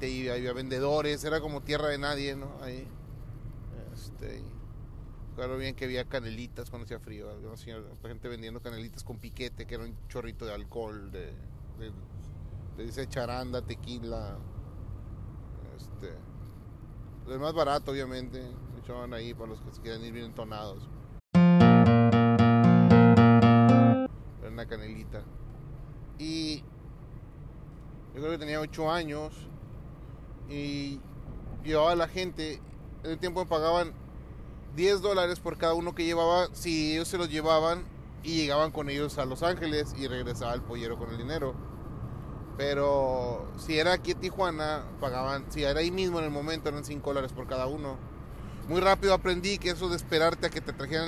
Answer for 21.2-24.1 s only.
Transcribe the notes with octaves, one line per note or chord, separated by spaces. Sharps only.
F3
A#2
A#2
A#2
A#2
F3
A#2
A#2
A#2
C4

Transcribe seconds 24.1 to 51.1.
era una canelita. Y yo creo que tenía 8 años y llevaba a la gente, en el tiempo me pagaban 10 dólares por cada uno que llevaba si ellos se los llevaban y llegaban con ellos a Los Ángeles y regresaba el pollero con el dinero. Pero si era aquí en Tijuana, pagaban, si era ahí mismo en el momento, eran 5 dólares por cada uno. Muy rápido aprendí que eso de esperarte a que te trajeran